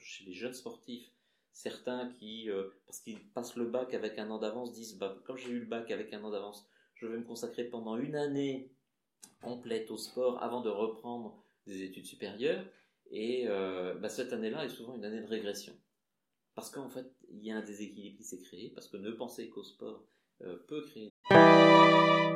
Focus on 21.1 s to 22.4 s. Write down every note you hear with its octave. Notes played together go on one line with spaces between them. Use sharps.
E3 G3 D5 D#5 B5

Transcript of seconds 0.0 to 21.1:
chez les jeunes sportifs, certains qui, euh, parce qu'ils passent le bac avec un an d'avance, disent, bah, quand j'ai eu le bac avec un an d'avance, je vais me consacrer pendant une année complète au sport avant de reprendre des études supérieures. Et bah, cette année-là est souvent une année de régression. Parce qu'en fait, il y a un déséquilibre qui s'est créé, parce que ne penser qu'au sport, euh, peut créer